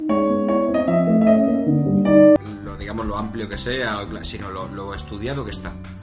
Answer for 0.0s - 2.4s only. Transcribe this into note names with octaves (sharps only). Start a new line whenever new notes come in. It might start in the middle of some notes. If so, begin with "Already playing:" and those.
Already playing: D#4
G#3 C#5
B3
E4 C#5
C4
D#5
F3 E5
A3
E5
C#4 D#5
A#3
D3
G3
D#4 D5